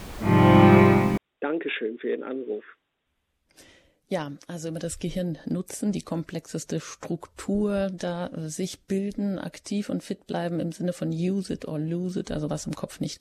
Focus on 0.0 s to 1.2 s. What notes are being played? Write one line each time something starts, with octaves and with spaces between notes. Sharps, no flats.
G#2 C3 F3 G3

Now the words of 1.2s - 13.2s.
Dankeschön für Ihren Anruf. Ja, also immer das Gehirn nutzen, die komplexeste Struktur da äh, sich bilden, aktiv und fit bleiben im Sinne von use it or lose it, also was im Kopf nicht